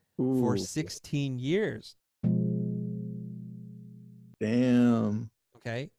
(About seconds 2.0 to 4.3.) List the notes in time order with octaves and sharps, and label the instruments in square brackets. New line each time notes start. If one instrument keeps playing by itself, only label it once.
[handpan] B2 F3 G#3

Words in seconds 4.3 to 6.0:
damn. Okay.